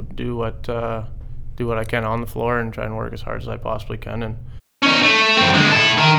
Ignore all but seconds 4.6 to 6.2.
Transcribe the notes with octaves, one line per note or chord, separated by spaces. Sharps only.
C#4 D#4
A3
F#2 C4
D3 G#3
E4 A4
D#3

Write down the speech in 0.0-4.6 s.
Do what uh, do what I can on the floor and try and work as hard as I possibly can, and